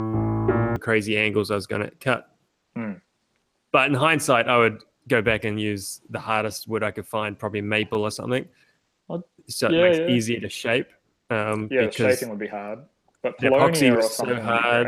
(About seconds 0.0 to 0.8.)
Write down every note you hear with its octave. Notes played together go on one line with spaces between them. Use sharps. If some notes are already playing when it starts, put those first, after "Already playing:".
Already playing: A2
A1
A#2